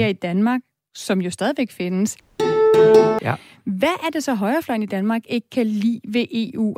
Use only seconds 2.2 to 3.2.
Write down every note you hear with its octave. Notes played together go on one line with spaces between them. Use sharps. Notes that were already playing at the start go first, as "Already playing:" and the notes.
A4
A3
A4